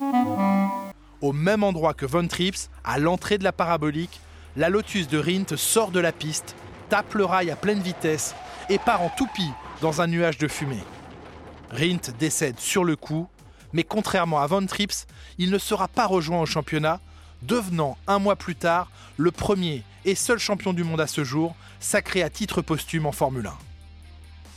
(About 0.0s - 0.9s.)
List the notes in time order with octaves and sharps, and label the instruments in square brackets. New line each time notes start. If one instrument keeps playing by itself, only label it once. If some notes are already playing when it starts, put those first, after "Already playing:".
[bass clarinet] C#4
B3
G#2
G3